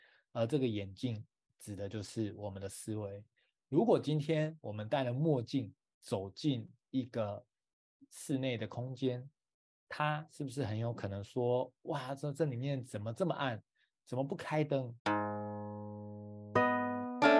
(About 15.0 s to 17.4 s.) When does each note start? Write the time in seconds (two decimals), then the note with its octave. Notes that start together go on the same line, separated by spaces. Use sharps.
15.06 G#2
16.55 B3 D#5
17.22 A3 C#4 D4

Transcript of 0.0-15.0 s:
而这个眼镜指的就是我们的思维。如果今天我们戴了墨镜走进一个室内的空间，他是不是很有可能说：“哇，这这里面怎么这么暗？怎么不开灯？